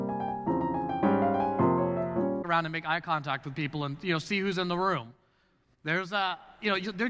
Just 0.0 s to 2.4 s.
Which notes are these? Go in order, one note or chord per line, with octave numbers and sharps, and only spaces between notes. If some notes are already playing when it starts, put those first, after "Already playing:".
Already playing: C3 G3 A#3
G#5
G5
G#5
E2 C#3 F3 C4 A#5
A#5
G#5
G5
G#2 G3 C#4 G5
F5
G5
G#5
F2 C3 F3 A#3 C6
C#5
E5
A#2 G3 C#4 C#5